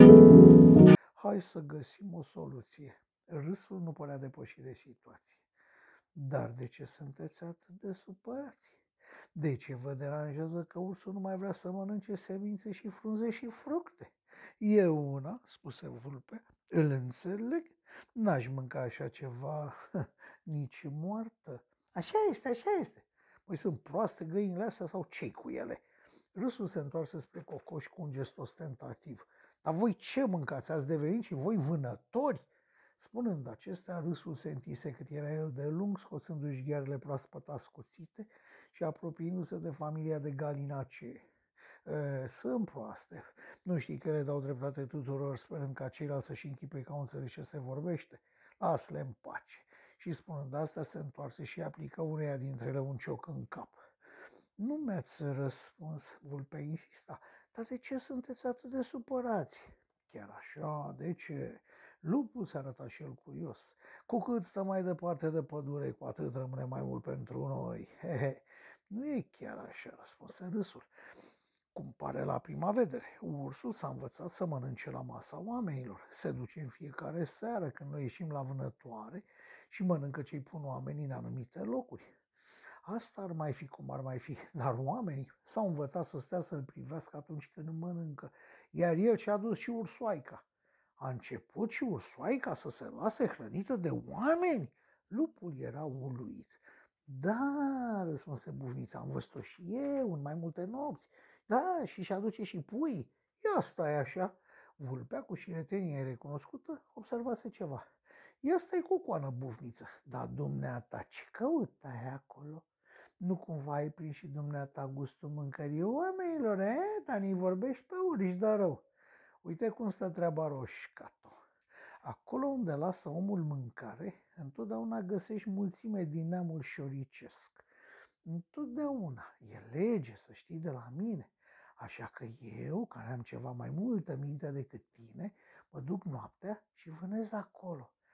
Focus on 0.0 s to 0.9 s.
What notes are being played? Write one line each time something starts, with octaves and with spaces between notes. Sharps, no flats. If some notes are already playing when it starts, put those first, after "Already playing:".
Already playing: E2 C#3 F#3 G#3 B3
A3
E2 C#3 F#3
D#3 F#3